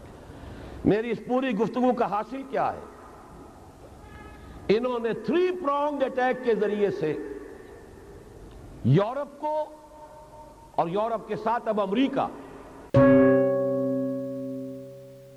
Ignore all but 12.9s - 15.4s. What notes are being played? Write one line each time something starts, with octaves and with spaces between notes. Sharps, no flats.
C3 C#5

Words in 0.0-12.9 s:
میری اس پوری گفتگو کا حاصل کیا ہے؟ انہوں نے تھری پرونگ اٹیک کے ذریعے سے یورپ کو اور یورپ کے ساتھ اب امریکہ،